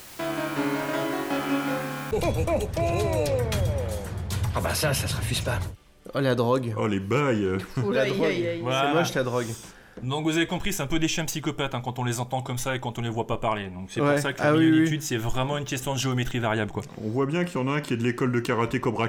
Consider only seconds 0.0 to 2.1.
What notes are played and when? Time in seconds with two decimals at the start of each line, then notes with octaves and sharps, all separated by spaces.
0.19 D2 E4
0.37 D#4
0.56 C#3 D4
0.75 D#4
0.89 D#4
0.93 C#3 E4
1.13 F#4
1.30 D2 C#4
1.49 C#4
1.67 D2 C4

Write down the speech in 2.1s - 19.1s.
Oh bah ça, ça se refuse pas. Oh la drogue. Oh les bails. La Aïe, drogue. Voilà. C'est moche la drogue. Donc vous avez compris, c'est un peu des chiens psychopathes hein, quand on les entend comme ça et quand on les voit pas parler. Donc c'est Ouais. pour ça que la Ah oui, oui. c'est vraiment une question de géométrie variable, quoi. On voit bien qu'il y en a un qui est de l'école de karaté Cobra